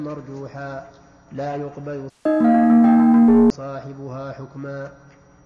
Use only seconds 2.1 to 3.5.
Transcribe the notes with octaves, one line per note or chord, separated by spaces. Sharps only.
D#4 D#5
A#3 F5
D#4
A#3
D#4 G5
A#3
A#3
G#4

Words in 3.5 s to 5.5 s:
صاحبها حكما.